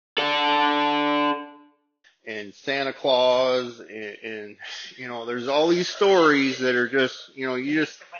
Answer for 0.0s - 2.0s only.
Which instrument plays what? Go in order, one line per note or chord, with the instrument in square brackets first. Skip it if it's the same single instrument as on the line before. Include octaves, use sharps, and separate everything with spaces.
[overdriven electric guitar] D4 A4